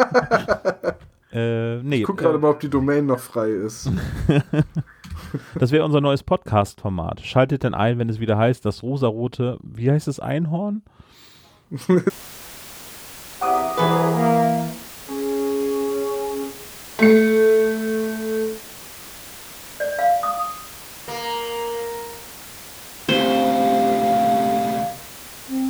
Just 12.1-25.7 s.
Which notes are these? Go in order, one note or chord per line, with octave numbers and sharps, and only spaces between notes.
E2 C3 E5 F#5 A#5 D6 D#6
C2 E3 G#4 B4
A#3
C#4 G#4
A3 C#7
D5
F5
D#6
A#3
D2 C3 G4 C5 F5
C4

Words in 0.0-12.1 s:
äh, nee, ich gucke gerade äh, mal, ob die Domain noch frei ist. das wäre unser neues Podcast-Format. Schaltet denn ein, wenn es wieder heißt, das rosarote, wie heißt es, Einhorn?